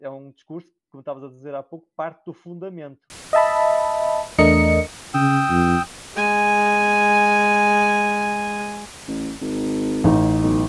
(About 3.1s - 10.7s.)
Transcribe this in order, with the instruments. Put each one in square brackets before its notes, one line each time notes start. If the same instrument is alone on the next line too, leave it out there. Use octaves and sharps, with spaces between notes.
[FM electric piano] D#5 E5 A5 B5
E2 A3 D4 A#4 D#5 C#7
[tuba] C#3 [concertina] G5 D#6 E6
[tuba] F2
[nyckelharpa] G#3 G#5
[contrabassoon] A1
G#1
[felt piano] A1 D#4
[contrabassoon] B1